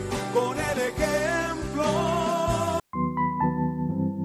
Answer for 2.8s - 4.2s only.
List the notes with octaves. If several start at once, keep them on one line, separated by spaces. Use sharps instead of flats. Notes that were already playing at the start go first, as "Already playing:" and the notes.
D#2 D#3 F#3 B3 C6
B5
D#2 D#3 F#3 B3 A5
G2 E3 G3 C4